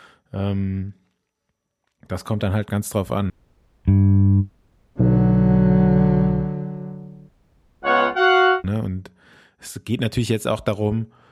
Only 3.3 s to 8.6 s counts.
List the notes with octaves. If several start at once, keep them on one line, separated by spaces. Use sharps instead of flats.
G2
B1 D3 F#3
C#2 B3 F4 C#5 F#5
F#4 F5 F#5